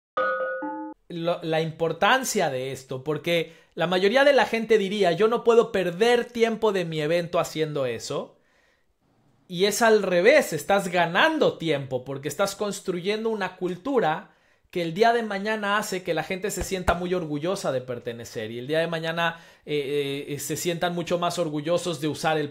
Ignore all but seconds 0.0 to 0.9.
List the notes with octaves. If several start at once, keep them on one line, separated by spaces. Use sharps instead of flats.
C5 D#6
C5
D#4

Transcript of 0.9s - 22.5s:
la importancia de esto, porque la mayoría de la gente diría, yo no puedo perder tiempo de mi evento haciendo eso. Y es al revés, estás ganando tiempo porque estás construyendo una cultura que el día de mañana hace que la gente se sienta muy orgullosa de pertenecer y el día de mañana eh, eh, se sientan mucho más orgullosos de usar el